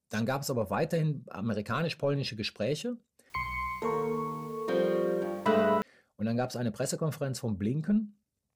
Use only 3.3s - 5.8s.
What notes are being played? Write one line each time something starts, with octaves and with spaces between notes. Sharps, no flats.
B1 C6 C#7
D#2 A4 A#4 C#6
F3 G3 C4
G2
G2 G#3 A3 B5 E6 F#6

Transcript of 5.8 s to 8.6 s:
und dann gab es eine Pressekonferenz von Blinken,